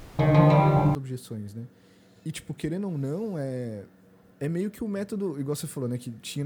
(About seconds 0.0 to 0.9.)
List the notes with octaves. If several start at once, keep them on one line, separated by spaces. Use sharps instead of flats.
D3 D#3
F3
G3
D3